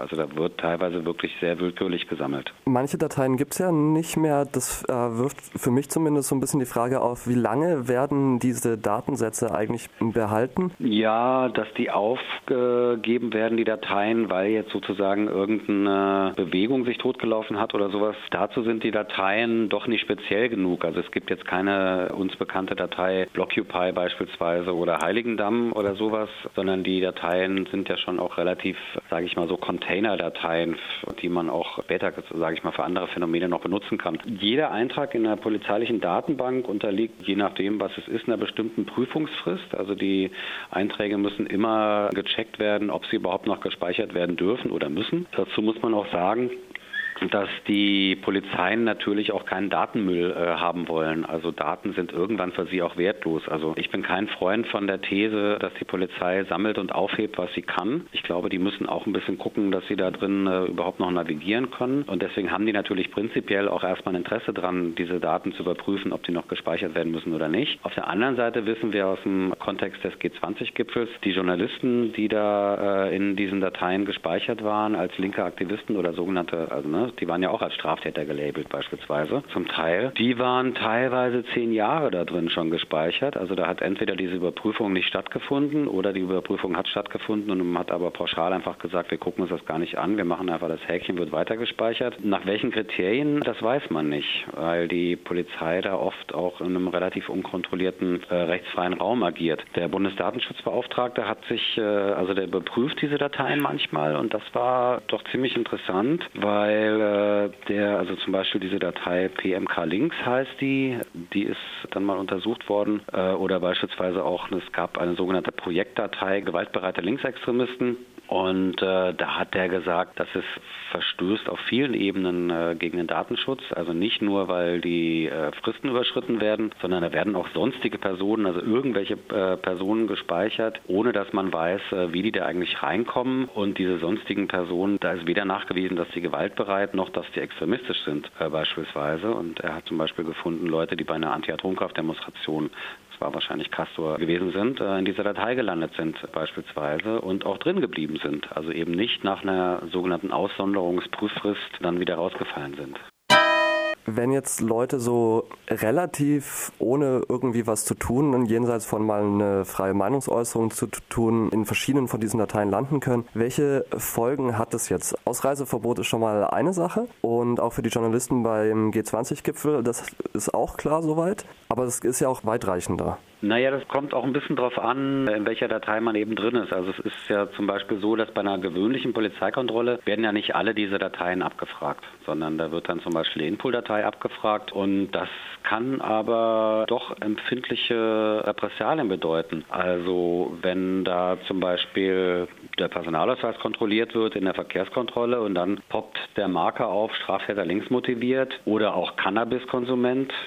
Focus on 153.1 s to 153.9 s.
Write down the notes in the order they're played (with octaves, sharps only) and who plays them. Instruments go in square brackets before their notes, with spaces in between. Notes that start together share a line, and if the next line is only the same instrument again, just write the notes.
[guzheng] E4 G5 B5 [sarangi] D#5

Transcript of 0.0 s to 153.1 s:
Also da wird teilweise wirklich sehr willkürlich gesammelt. Manche Dateien gibt es ja nicht mehr. Das äh, wirft für mich zumindest so ein bisschen die Frage auf, wie lange werden diese Datensätze eigentlich behalten? Ja, dass die aufgegeben werden, die Dateien, weil jetzt sozusagen irgendeine Bewegung sich totgelaufen hat oder sowas. Dazu sind die Dateien doch nicht speziell genug. Also es gibt jetzt keine uns bekannte Datei Blockupy beispielsweise oder Heiligendamm oder sowas sowas, sondern die Dateien sind ja schon auch relativ, sage ich mal so, Container-Dateien, die man auch später, sage ich mal, für andere Phänomene noch benutzen kann. Jeder Eintrag in der polizeilichen Datenbank unterliegt, je nachdem, was es ist, einer bestimmten Prüfungsfrist. Also die Einträge müssen immer gecheckt werden, ob sie überhaupt noch gespeichert werden dürfen oder müssen. Dazu muss man auch sagen, dass die Polizeien natürlich auch keinen Datenmüll äh, haben wollen. Also Daten sind irgendwann für sie auch wertlos. Also ich bin kein Freund von der These, dass die Polizei sammelt und aufhebt, was sie kann. Ich glaube, die müssen auch ein bisschen gucken, dass sie da drin äh, überhaupt noch navigieren können. Und deswegen haben die natürlich prinzipiell auch erstmal ein Interesse dran, diese Daten zu überprüfen, ob die noch gespeichert werden müssen oder nicht. Auf der anderen Seite wissen wir aus dem Kontext des G20-Gipfels, die Journalisten, die da äh, in diesen Dateien gespeichert waren als linke Aktivisten oder sogenannte, also ne, die waren ja auch als Straftäter gelabelt beispielsweise zum Teil. Die waren teilweise zehn Jahre da drin schon gespeichert. Also da hat entweder diese Überprüfung nicht stattgefunden oder die Überprüfung hat stattgefunden und man hat aber pauschal einfach gesagt, wir gucken uns das gar nicht an, wir machen einfach das Häkchen, wird weiter gespeichert. Nach welchen Kriterien, das weiß man nicht, weil die Polizei da oft auch in einem relativ unkontrollierten äh, rechtsfreien Raum agiert. Der Bundesdatenschutzbeauftragte hat sich, äh, also der überprüft diese Dateien manchmal und das war doch ziemlich interessant, weil äh, der, also zum Beispiel diese Datei PMK Links heißt die, die ist dann mal untersucht worden. Äh, oder beispielsweise auch, es gab eine sogenannte Projektdatei gewaltbereiter Linksextremisten Und äh, da hat der gesagt, dass es verstößt auf vielen Ebenen äh, gegen den Datenschutz. Also nicht nur, weil die äh, Fristen überschritten werden, sondern da werden auch sonstige Personen, also irgendwelche äh, Personen gespeichert, ohne dass man weiß, äh, wie die da eigentlich reinkommen. Und diese sonstigen Personen, da ist weder nachgewiesen, dass sie gewaltbereit noch, dass die extremistisch sind äh, beispielsweise. Und er hat zum Beispiel gefunden, Leute, die bei einer Anti-Atomkraftdemonstration war wahrscheinlich Castor gewesen sind, äh, in dieser Datei gelandet sind beispielsweise und auch drin geblieben sind. Also eben nicht nach einer sogenannten Aussonderungsprüffrist dann wieder rausgefallen sind.